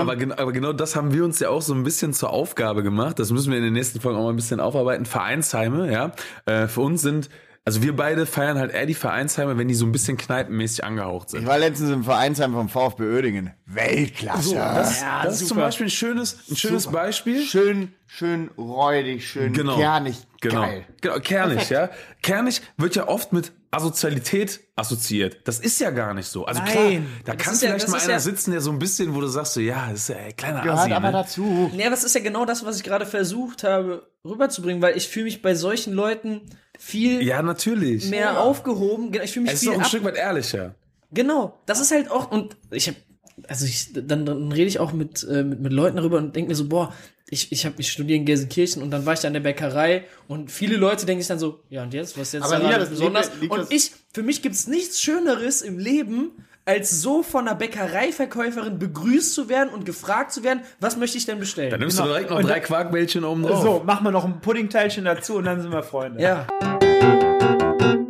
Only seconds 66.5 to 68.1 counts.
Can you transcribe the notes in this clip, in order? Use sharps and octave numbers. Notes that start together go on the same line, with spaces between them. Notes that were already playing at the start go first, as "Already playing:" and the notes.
Already playing: G4
C#3 G3
E2 G4
B2 A#3
E2
B2 A#3
E2
B2 A#3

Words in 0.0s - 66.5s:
Aber, gen aber genau das haben wir uns ja auch so ein bisschen zur Aufgabe gemacht. Das müssen wir in den nächsten Folgen auch mal ein bisschen aufarbeiten. Vereinsheime, ja. Äh, für uns sind, also wir beide feiern halt eher die Vereinsheime, wenn die so ein bisschen kneipenmäßig angehaucht sind. ich war letztens im Vereinsheim vom VfB Oedingen. Weltklasse. das, Ja, das ist zum. Beispiel ein schönes, ein schönes Beispiel. schön, schön räudig, schön Genau. kernig. Genau. Geil. genau. Kernig, ja. Kernig wird ja oft mit Asozialität assoziiert. Das ist ja gar nicht so. Also klar, Nein. da Das kann ist ja- vielleicht das mal ist einer ja- sitzen, der so ein bisschen, wo du sagst so, ja, das ist ja ein kleiner Gehört Asi, aber ne? dazu. Ja, das ist ja genau das, was ich gerade versucht habe rüberzubringen, weil ich fühle mich bei solchen Leuten viel Ja, natürlich. mehr aufgehoben. Ich fühle mich Es ist viel auch ein ab Stück weit ehrlicher. Genau, das ist halt auch, und ich habe also ich, dann, dann rede ich auch mit, äh, mit, mit Leuten darüber und denke mir so, boah, ich, ich, hab, ich studiere in Gelsenkirchen und dann war ich da in der Bäckerei und viele Leute denken sich dann so, ja und jetzt, was ist jetzt Aber daran Lina, das besonders? liegt- liegt und ich, für mich gibt's nichts Schöneres im Leben, als so von einer Bäckereiverkäuferin begrüßt zu werden und gefragt zu werden, was möchte ich denn bestellen? Dann nimmst Genau. du direkt noch Und drei Quarkbällchen oben drauf. So, machen wir noch ein Puddingteilchen dazu und dann sind wir Freunde. Ja.